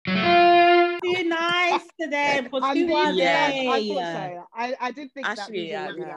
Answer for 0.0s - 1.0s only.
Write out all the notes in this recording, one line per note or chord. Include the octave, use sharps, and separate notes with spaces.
F#3
A3
F4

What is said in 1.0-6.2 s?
being too nice to them for I'm two Yeah. nice. I day. thought so. I, I did think that Actually, people yeah, yeah.